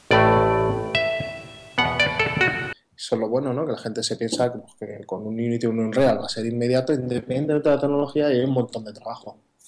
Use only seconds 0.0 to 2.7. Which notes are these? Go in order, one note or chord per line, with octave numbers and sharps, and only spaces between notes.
A1 A2 A3 D5
E5
E2 B2 B3 F#5
D5
A4
F#4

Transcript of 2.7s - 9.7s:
eso es lo bueno, ¿no? Que la gente se piensa que, con un Unity o un Unreal va a ser inmediato, independientemente de la tecnología, y hay un montón de trabajo.